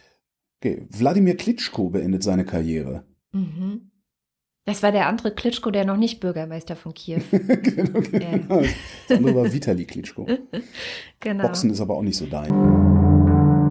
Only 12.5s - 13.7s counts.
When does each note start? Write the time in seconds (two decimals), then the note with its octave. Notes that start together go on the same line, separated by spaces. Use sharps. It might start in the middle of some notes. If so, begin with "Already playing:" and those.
Already playing: D3 G3
12.64 F2
12.96 D3
13.27 D3